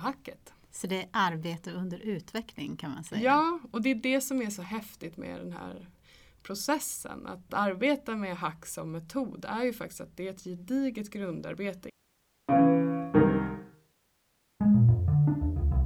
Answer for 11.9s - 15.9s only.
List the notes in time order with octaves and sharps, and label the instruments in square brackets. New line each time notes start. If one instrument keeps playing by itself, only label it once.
[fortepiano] C#3 E3
C2 D#3 A#4
[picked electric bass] G#3
A#2
F2
D3
D4
D#2
C#2
C2